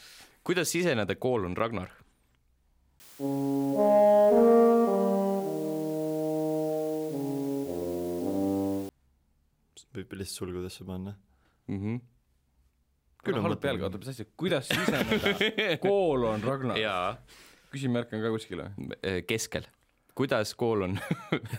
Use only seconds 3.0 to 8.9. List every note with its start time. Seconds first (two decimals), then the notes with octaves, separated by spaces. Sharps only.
3.20 C#3
3.75 G#3
4.31 A#3
4.87 G3
5.43 D#3
7.10 C#3
7.66 F2
8.22 G2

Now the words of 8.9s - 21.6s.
võib lihtsalt sulgudesse panna mm. -hmm küll on halb pealkiri, oota, mis asja, kuidas siseneda koolon Ragnar? küsimärk on ka kuskil või? keskel kuidas kool on